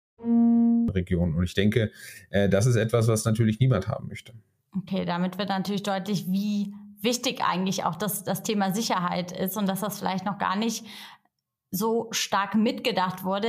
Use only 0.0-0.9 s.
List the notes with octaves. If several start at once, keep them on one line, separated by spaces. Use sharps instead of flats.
A#3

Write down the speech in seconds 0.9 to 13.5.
Region. Und ich denke, äh, das ist etwas, was natürlich niemand haben möchte. Okay, damit wird natürlich deutlich, wie wichtig eigentlich auch das, das Thema Sicherheit ist und dass das vielleicht noch gar nicht so stark mitgedacht wurde.